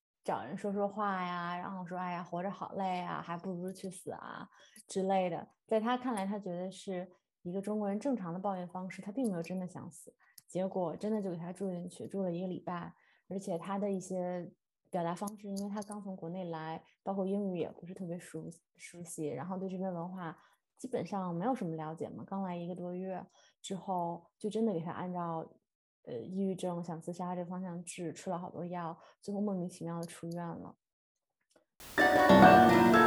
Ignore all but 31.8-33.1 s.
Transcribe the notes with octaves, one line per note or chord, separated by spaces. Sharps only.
D4 D#4 G4 B4 F#5 A6
E4 F#4 C#5 F#5
C2 G2 D4
A#3 D#4 F4 F#5 D6 G6 E7
F#3 A#3 E4
A4 C#5 E6 G#6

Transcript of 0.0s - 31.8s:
找人说说话呀，然后说哎呀活着好累啊，还不如去死啊之类的。在他看来，他觉得是一个中国人正常的抱怨方式，他并没有真的想死。结果真的就给他住进去，住了一个礼拜，而且他的一些表达方式，因为他刚从国内来，包括英语也不是特别熟熟悉，然后对这边文化。基本上没有什么了解嘛，刚来一个多月之后，就真的给他按照呃抑郁症想自杀这个方向治，吃了好多药，最后莫名其妙的出院了。